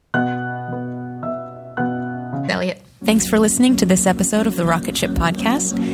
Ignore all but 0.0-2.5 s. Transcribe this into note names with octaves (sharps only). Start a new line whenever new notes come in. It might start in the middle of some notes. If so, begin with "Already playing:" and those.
B2 B3 F#5 F#6
B2 B3
B2 B3 E5 E6
B2 B3 F#5 F#6
C#3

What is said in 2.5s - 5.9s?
Eliot. Thanks for listening to this episode of the Rocket Ship Podcast.